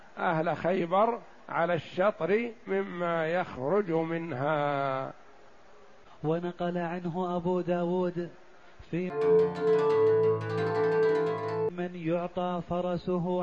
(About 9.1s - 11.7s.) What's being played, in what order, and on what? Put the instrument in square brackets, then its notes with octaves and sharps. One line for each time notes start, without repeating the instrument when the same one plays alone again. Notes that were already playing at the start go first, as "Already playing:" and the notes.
Already playing: [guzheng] D3 F4
F2
D3
F2 F4
E4
D3
D4
A2 E4
E3
A2
E3
G4
G2 F4
A4
E3 G4
A4
G2 G4
E4
E3
F4
A2 E4
F4
E3
A4